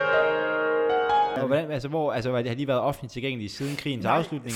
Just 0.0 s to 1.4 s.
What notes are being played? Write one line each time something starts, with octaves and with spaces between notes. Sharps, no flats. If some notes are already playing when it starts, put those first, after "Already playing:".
Already playing: D#3 G#4 A#4 C5 C#5
D#5
F#5
G#5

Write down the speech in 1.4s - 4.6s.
Ja. Og hvordan, altså, hvor, altså, har de været offentligt tilgængelige siden krigens Nej, afslutning?